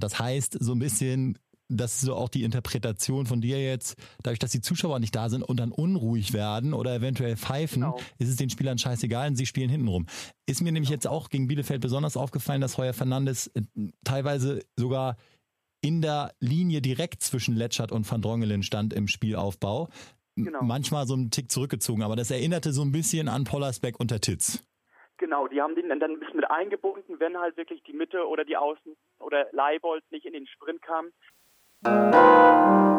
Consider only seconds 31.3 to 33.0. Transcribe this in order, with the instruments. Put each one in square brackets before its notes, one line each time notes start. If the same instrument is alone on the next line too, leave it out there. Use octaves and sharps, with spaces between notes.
[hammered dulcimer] A#2 [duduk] G#3
[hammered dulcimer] D#3 F3 F4 [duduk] B4
[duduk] G3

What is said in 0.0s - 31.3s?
Das heißt, so ein bisschen das ist so auch die Interpretation von dir jetzt, dadurch, dass die Zuschauer nicht da sind und dann unruhig werden oder eventuell pfeifen, genau. ist es den Spielern scheißegal und sie spielen hintenrum. Ist mir nämlich genau. jetzt auch gegen Bielefeld besonders aufgefallen, dass Heuer Fernandes äh, teilweise sogar in der Linie direkt zwischen Letschert und Van Drongelen stand im Spielaufbau genau. manchmal so einen Tick zurückgezogen, aber das erinnerte so ein bisschen an Pollersbeck unter Titz. Genau, die haben den dann ein bisschen mit eingebunden, wenn halt wirklich die Mitte oder die Außen oder Leibold nicht in den Sprint kam,